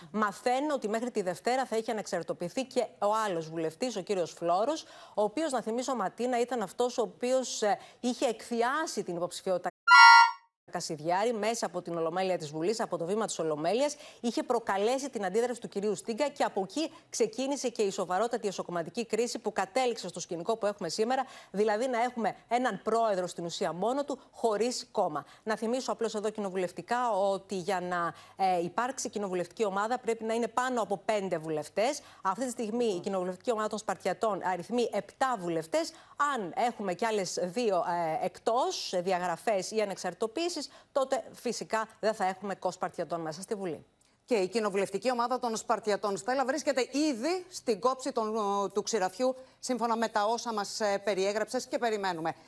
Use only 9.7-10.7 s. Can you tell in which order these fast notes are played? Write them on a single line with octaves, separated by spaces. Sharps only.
F6 B5 C#6 A#5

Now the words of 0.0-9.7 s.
Μαθαίνω ότι μέχρι τη Δευτέρα θα έχει ανεξαρτητοποιηθεί και ο άλλος βουλευτής, ο κύριος Φλόρος, ο οποίος, να θυμίσω, ο Ματίνα ήταν αυτός ο οποίος ε, είχε εκθιάσει την υποψηφιότητα